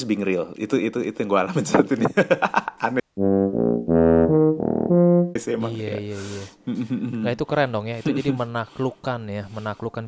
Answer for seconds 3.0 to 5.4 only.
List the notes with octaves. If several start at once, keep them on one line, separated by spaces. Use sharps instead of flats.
G2
A#1
E2
D#3
D#1
F3